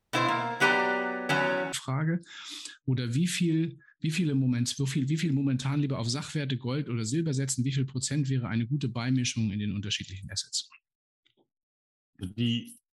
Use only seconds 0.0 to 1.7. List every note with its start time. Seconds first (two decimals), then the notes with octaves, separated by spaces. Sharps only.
0.13 B2 E4 C5
0.28 A#3
0.60 F#3 B3 G4 D5 A#5
1.29 E2 F#3 C#4